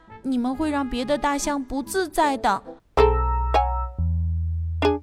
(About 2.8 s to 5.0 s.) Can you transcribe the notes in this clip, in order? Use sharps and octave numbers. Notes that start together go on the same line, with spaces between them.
B1 C4 G#4 A4 A#5 E6
C#5 F#5 G#5
E2
D4 G#4